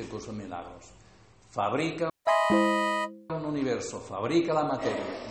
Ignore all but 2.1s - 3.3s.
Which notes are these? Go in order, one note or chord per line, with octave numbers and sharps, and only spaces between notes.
D#5 E5 G#5 B5 C6
G#3 E4 C5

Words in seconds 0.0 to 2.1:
el curso de milagros. Fabrica